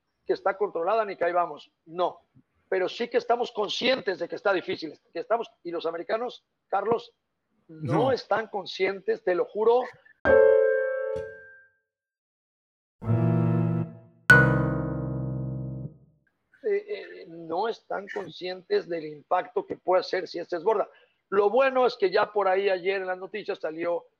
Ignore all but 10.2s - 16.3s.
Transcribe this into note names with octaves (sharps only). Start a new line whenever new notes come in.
A4 C5 C#5 G6
A#2 E3
C2 D#3 B4 F#6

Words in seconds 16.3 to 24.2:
eh, eh, no están conscientes del impacto que puede hacer si este desborda. Lo bueno es que ya por ahí ayer en las noticias salió